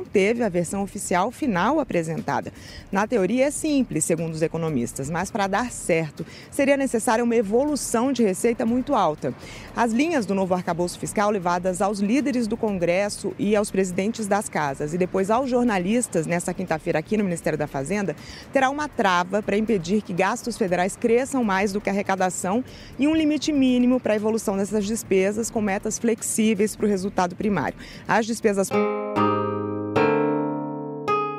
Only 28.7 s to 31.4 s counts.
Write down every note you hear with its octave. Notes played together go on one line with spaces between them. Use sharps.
G#3 C4
G#2 C4 D#4 G4
D3 A3 C4 A#4
G#4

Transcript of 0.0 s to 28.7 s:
teve a versão oficial final apresentada. Na teoria é simples, segundo os economistas, mas para dar certo seria necessária uma evolução de receita muito alta. As linhas do novo arcabouço fiscal levadas aos líderes do Congresso e aos presidentes das casas e depois aos jornalistas nesta quinta-feira aqui no Ministério da Fazenda terá uma trava para impedir que gastos federais cresçam mais do que a arrecadação e um limite mínimo para a evolução dessas despesas com metas flexíveis para o resultado primário. As despesas